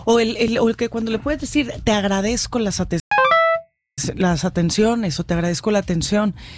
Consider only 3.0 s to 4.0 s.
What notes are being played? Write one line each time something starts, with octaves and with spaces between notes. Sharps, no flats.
G#5
C5
D6
E5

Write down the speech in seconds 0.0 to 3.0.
O el, el, o el, que cuando le puedes decir, te agradezco las,